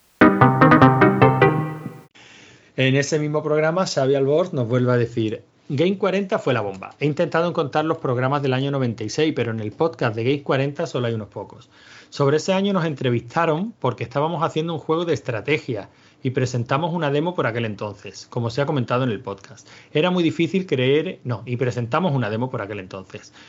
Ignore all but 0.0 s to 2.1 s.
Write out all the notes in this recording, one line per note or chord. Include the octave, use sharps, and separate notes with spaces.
G3 B3 D#4
C3 B3
D#3 C4
B3 D#4
C3 C4
G3 D#4 F#4
C3 A4 C5
D#3 G4 B4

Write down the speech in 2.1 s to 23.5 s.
En ese mismo programa, Xavi Albors nos vuelve a decir, Game 40 fue la bomba. He intentado encontrar los programas del año 96, pero en el podcast de Game 40 solo hay unos pocos. Sobre ese año nos entrevistaron porque estábamos haciendo un juego de estrategia y presentamos una demo por aquel entonces, como se ha comentado en el podcast. Era muy difícil creer, no, y presentamos una demo por aquel entonces.